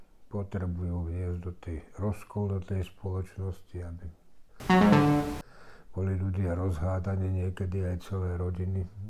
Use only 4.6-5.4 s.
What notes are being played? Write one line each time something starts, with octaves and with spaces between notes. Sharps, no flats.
F#3
G#2
D3